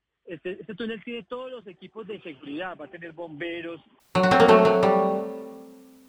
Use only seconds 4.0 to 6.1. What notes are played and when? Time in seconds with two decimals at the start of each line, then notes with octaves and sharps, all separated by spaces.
4.15 F#3
4.23 F#4
4.31 F#3 C4
4.40 A#3
4.48 F#3 A3
4.65 F#3
4.83 G3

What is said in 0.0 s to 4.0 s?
este, este túnel tiene todos los equipos de seguridad, va a tener bomberos,